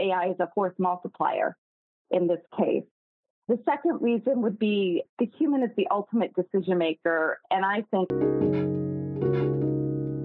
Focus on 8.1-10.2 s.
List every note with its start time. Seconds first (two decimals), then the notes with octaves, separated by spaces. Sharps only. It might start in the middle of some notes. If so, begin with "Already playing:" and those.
Already playing: C#2 C#3 D#4 F#4 A#4
8.21 D#4 G#4
8.41 F#2 C#3 D#4 G#4
9.16 G#4
9.21 C#2 C#3 F#4 A#4
9.42 D#4 G#4
9.53 F#4
9.61 D#4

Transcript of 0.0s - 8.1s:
AI as a force multiplier in this case. The second reason would be the human is the ultimate decision maker, and I think